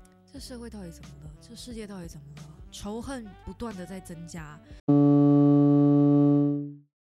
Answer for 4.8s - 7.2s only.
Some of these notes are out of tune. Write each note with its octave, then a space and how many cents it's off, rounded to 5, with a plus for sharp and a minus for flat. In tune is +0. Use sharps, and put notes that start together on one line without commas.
D3 -35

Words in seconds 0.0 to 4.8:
这社会到底怎么了？这世界到底怎么了？仇恨不断的在增加，